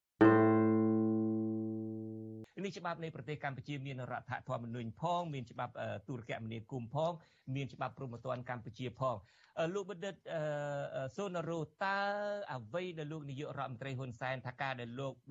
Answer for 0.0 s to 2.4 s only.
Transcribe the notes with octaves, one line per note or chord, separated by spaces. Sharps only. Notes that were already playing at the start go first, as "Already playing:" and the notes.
A2 C5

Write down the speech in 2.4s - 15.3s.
នេះច្បាប់នៃប្រទេសកម្ពុជាមានរដ្ឋធម្មនុញ្ញផង មានច្បាប់ទូរគមនាគមន៍ផងមានច្បាប់ព្រហ្មទណ្ឌកម្ពុជាផងលោកបណ្ឌិតសូណារ៉ូតើអ្វីដែលលោកនាយករដ្ឋមន្ត្រីហ៊ុនសែនថាការដែលលោក